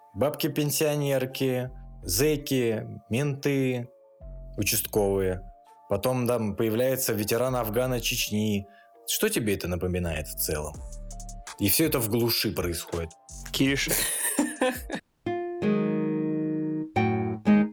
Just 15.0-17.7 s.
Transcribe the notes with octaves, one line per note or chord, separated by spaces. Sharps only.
F4
D#3 F#3 G#3
F#2 A2 F#4 G5
D#2 G#3 D#4 D#5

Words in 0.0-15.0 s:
бабки-пенсионерки, зэки, менты, участковые. Потом там появляется ветеран Афгана Чечни. Что тебе это напоминает в целом? И все это в глуши происходит. Кириш,